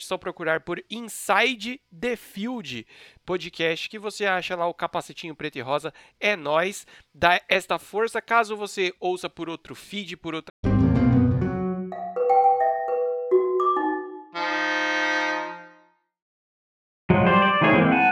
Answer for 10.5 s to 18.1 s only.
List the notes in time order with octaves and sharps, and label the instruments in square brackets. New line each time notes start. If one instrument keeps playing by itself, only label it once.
[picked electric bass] G#1 G3 C4
E2 A2 C3 A#3
B1 B2 A#3 C4
F#2 B2 B3
F#1 F2
F#3
[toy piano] F5
B4
G5
G5
E5
B4
F#4
D6
D#4
[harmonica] F3 D#4
[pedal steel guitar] F3 F#3 G#3
G3 C5 D5
D5
D#3 F3 A3 G#4 C#5
E3 G#3 A#3 C4
F#5 G#5 A5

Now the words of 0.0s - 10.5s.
só procurar por Inside the Field podcast que você acha lá o capacetinho preto e rosa, é nós. Dá esta força, caso você ouça por outro feed, por outro